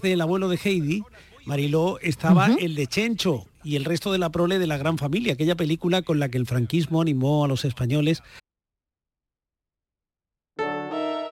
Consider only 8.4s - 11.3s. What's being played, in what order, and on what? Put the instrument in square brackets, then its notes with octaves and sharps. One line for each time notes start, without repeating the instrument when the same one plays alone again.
[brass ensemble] D3 F#3 [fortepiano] A4
[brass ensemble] D#4 [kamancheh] A#4 E5